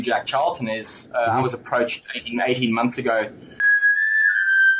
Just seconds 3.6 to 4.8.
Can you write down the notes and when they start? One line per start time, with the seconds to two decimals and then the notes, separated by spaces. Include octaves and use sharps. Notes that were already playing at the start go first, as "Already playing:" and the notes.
Already playing: G#6
3.96 A6
4.09 A6
4.21 G#6
4.29 F#6
4.34 G6
4.46 G6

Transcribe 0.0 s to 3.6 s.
Jack Charlton is, uh, I was approached 18, 18 months ago